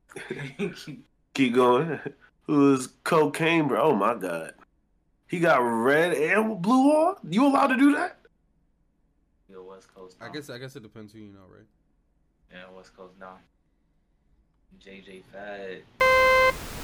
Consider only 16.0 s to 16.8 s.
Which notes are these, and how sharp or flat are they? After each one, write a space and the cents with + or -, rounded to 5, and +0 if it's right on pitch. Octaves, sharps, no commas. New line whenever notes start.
C5 -15